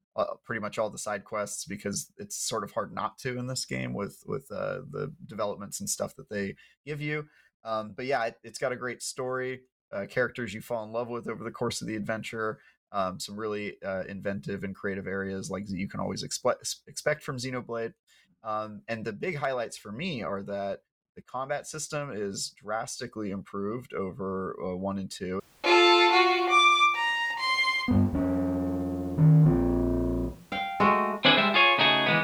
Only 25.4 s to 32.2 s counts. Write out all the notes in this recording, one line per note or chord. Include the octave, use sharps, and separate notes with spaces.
F4 A4
F4 F#4
D6
A#5
C6
G2 B3
F2 C#4
D#3 C#4
A#1 F3 C4
F5 G5
G#3 A3 F#4 D#5
C4 D4 E4 G#4 A4 B4
G3 G#3 E5
F4 G#4 C#5
C#3 A3 D#4 F#4 G#4
E3 G#3 B3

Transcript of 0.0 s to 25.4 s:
uh, pretty much all the side quests because it's sort of hard not to in this game with with uh, the developments and stuff that they give you. Um, but yeah, it, it's got a great story, uh, characters you fall in love with over the course of the adventure um, some really uh, inventive and creative areas like you can always expect expect from Xenoblade. Um, and the big highlights for me are that the combat system is drastically improved over uh, one and two.